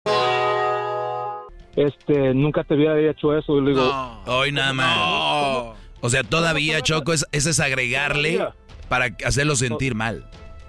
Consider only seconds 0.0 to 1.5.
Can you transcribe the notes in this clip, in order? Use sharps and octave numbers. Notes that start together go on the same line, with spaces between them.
B2 G#3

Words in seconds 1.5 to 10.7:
este, nunca te hubiera hecho eso. Y le digo, Hoy nada más. O sea, todavía, Choco, es, ese es agregarle para hacerlo sentir mal.